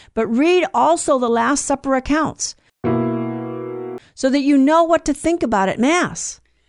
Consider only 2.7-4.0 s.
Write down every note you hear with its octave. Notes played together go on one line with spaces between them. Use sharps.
B2 A#3 E4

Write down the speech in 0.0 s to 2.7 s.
But read also the Last Supper accounts